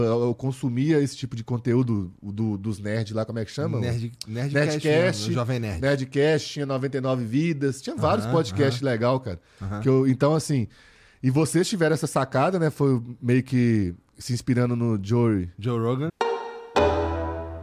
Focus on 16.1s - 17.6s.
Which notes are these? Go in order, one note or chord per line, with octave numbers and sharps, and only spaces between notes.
A#4
E2 D4 G#4 B4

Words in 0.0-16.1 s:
Eu, eu consumia esse tipo de conteúdo do, dos nerds lá, como é que chama? Nerd, Nerdcast, Nerdcast, mesmo, Jovem Nerd. Nerdcast, tinha 99 vidas, tinha vários podcasts legal, cara. Que eu, então, assim, e vocês tiveram essa sacada, né? Foi meio que se inspirando no Joey, Joe Rogan.